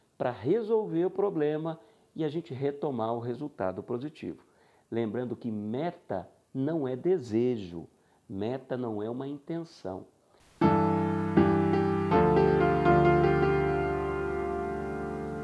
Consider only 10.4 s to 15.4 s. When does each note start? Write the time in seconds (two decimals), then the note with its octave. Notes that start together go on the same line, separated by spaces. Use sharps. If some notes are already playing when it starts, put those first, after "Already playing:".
10.61 G2 E3 A4
11.37 G2 E3 G4
11.73 G4
12.11 D2 D3 F3 A4
12.36 G4
12.60 F4
12.85 D2 D3 F3 F4
13.05 F4
13.23 G4
13.42 G4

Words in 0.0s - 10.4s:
para resolver o problema e a gente retomar o resultado positivo. Lembrando que meta não é desejo, meta não é uma intenção.